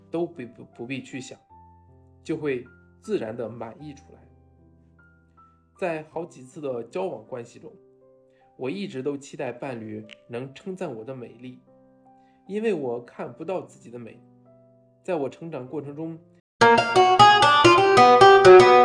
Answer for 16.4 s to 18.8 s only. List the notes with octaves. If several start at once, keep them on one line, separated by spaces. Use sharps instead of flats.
A#3
F5
F#4
G#4
D4
F4
G4
B3
G4
F#3
B3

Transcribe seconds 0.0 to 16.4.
都不不不必去想，就会自然的满意出来。在好几次的交往关系中，我一直都期待伴侣能称赞我的美丽，因为我看不到自己的美。在我成长过程中，